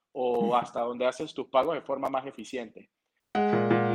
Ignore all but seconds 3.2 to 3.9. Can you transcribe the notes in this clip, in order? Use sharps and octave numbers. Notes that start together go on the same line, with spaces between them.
G#3 F#5
A#2
A#2